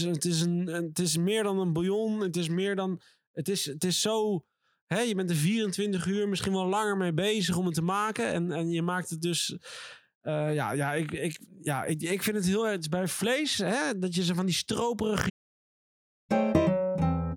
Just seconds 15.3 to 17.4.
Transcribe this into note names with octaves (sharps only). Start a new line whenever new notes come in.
A3 G#4 C5 C#5 D#5 G5
E4 G4 C5 D5 D#5
F#3
E2 C4